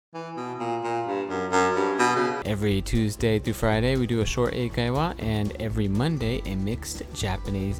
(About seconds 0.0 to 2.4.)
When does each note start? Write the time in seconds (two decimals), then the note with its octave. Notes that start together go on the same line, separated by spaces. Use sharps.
0.14 E3
0.37 B2
0.60 A#2
0.84 A#2
1.06 G2
1.29 F#2
1.52 F#2
1.76 G2
1.99 B2
2.16 C#3